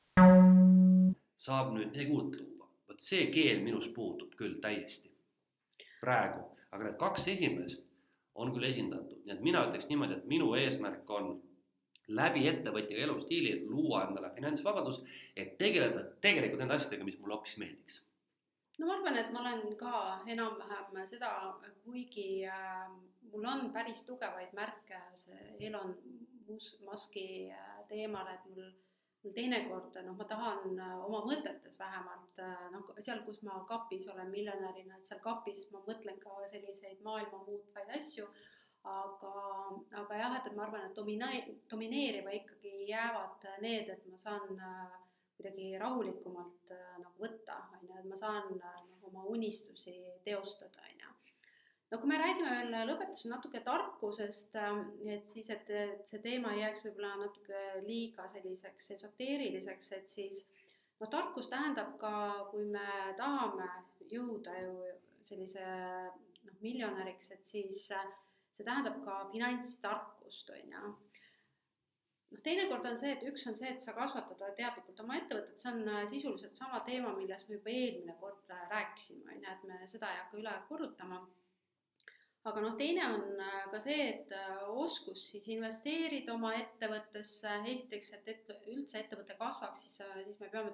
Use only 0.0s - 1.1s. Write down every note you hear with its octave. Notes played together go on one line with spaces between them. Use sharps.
F#3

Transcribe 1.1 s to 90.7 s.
saab nüüd midagi uut luua. vot see keel minus puudub küll täiesti praegu, aga need kaks esimest on küll esindatud, nii et mina ütleks niimoodi, et minu eesmärk on läbi ettevõtja elustiili luua endale finantsvabadus, et tegeleda tegelikult nende asjadega, mis mulle hoopis meeldiks. no ma arvan, et ma olen ka enam-vähem seda, kuigi äh, mul on päris tugevaid märke see Elon Mus- Muski äh, teemal, et mul, mul teinekord noh, ma tahan äh, oma mõtetes vähemalt äh, noh, seal, kus ma kapis olen miljonärina, et seal kapis ma mõtlen ka selliseid maailma muutvaid asju, aga, aga jah, et ma arvan, et domina-, domineerima ikkagi jäävad need, et ma saan äh, kuidagi rahulikumalt äh, nagu võtta, on ju, et ma saan äh, nagu oma unistusi teostada, on ju. no kui me räägime veel lõpetuseks natuke tarkusest, et siis, et, et see teema ei jääks võib-olla natuke liiga selliseks esoteeriliseks, et siis no tarkus tähendab ka, kui me tahame jõuda ju sellise noh, miljonäriks, et siis äh, see tähendab ka finantstarkust, on ju noh, teinekord on see, et üks on see, et sa kasvatad teadlikult oma ettevõtet, see on äh, sisuliselt sama teema, millest me juba eelmine kord äh, rääkisime, on ju, et me seda ei hakka üle korrutama. aga noh, teine on äh, ka see, et oskus siis investeerida oma ettevõttesse, esiteks, et ette, üldse ettevõte kasvaks, siis, siis me peame